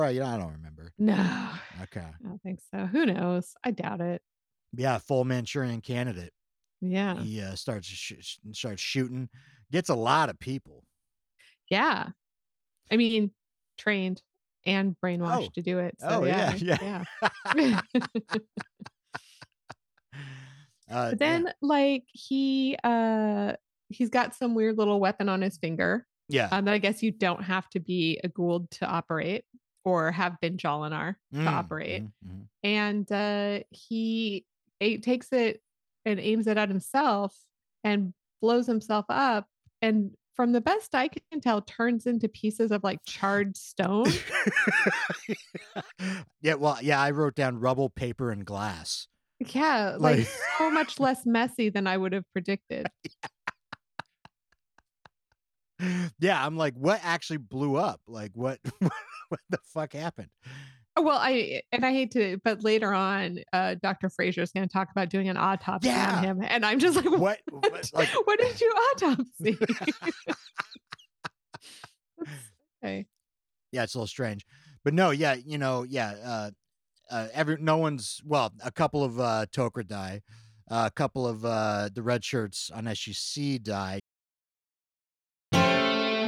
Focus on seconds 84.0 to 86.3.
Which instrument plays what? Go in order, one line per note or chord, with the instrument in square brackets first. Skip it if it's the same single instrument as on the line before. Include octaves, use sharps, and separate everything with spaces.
[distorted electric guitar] A3 [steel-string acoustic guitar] C#4 G4 C5